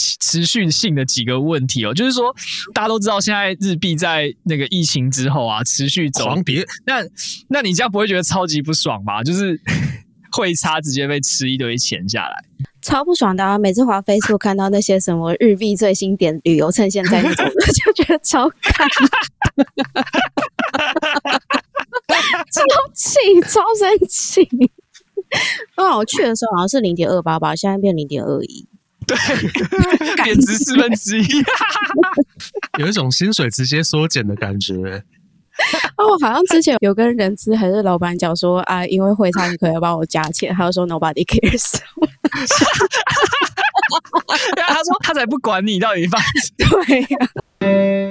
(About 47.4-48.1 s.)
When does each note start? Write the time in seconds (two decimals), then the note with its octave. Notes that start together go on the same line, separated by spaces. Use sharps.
47.61 G3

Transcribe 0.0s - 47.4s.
持续性的几个问题哦，就是说大家都知道现在日币在那个疫情之后啊持续走跌，那那你这样不会觉得超级不爽吗？就是汇差直接被吃一堆钱下来，超不爽的啊！每次滑 Facebook 看到那些什么日币最新点旅游趁现在那种，就觉得超看，超气，超生气。哦，我去的时候好像是零点二八八，现在变零点二一，对，贬值四分之一，有一种薪水直接缩减的感觉。哦，好像之前有跟人资还是老板讲说啊，因为会差，你可以帮我加钱，他就说 nobody cares。对啊，他说他才不管你到底发对呀、